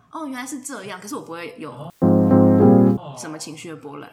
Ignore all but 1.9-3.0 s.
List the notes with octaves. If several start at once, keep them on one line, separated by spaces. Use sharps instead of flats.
G#2 F3 C4
G#2 F3 C4
A#2 G3 C4 F4 G#4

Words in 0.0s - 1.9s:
哦，原来是这样，可是我不会有